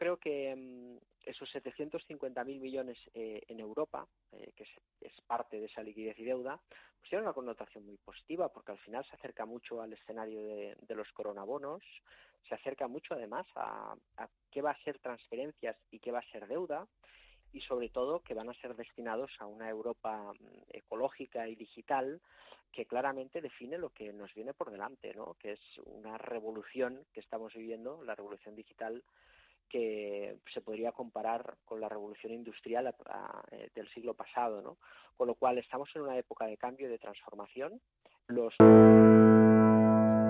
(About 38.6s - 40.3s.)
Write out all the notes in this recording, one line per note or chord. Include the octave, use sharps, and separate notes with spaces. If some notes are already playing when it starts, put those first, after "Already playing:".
Already playing: A2 A3 E4 B4